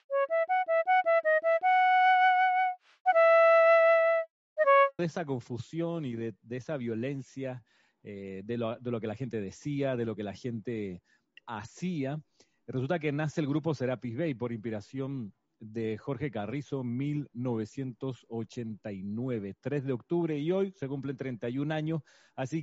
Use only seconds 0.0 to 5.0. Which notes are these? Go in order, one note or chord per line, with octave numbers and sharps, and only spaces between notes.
C#5
E5
F#5
E5
F#5
E5
D#5
E5
F#5
F#5
E5
D#5
C#5